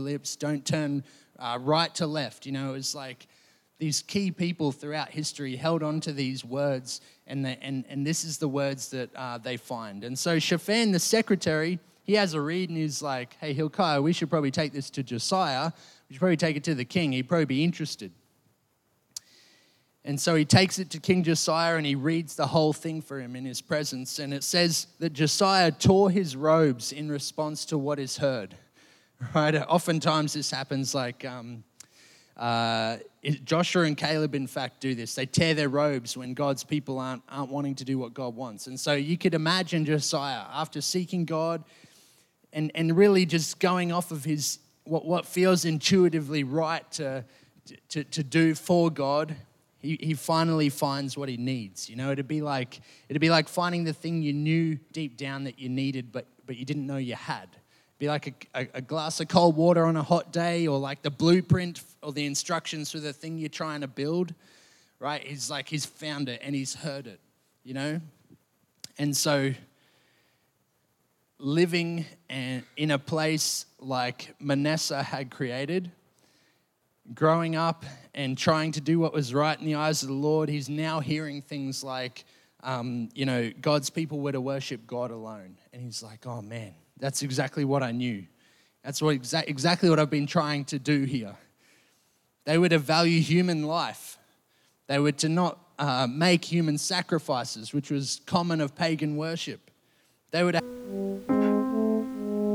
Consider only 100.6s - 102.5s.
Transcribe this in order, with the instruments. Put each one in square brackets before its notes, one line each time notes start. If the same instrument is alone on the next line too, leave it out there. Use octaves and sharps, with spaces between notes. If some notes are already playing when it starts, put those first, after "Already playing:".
Already playing: [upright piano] B3
[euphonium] G3
[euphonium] G#3 [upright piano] C4
[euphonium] A3
G#3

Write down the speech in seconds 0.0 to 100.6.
lips. Don't turn uh, right to left. You know, it's like these key people throughout history held on to these words, and, the, and, and this is the words that uh, they find. And so Shaphan, the secretary, he has a read and he's like, Hey, Hilkiah, we should probably take this to Josiah. We should probably take it to the king. He'd probably be interested. And so he takes it to King Josiah and he reads the whole thing for him in his presence. And it says that Josiah tore his robes in response to what is heard. Right? Oftentimes this happens like um, uh, Joshua and Caleb, in fact, do this. They tear their robes when God's people aren't, aren't wanting to do what God wants. And so you could imagine Josiah, after seeking God and, and really just going off of his what, what feels intuitively right to, to, to do for God, he, he finally finds what he needs. You know, it'd be like it'd be like finding the thing you knew deep down that you needed, but but you didn't know you had. It'd be like a, a, a glass of cold water on a hot day, or like the blueprint or the instructions for the thing you're trying to build. Right? He's like he's found it and he's heard it. You know, and so living in a place like Manasseh had created growing up and trying to do what was right in the eyes of the Lord, he's now hearing things like, um, you know, God's people were to worship God alone. And he's like, oh man, that's exactly what I knew. That's what exa- exactly what I've been trying to do here. They were to value human life. They were to not uh, make human sacrifices, which was common of pagan worship. They were to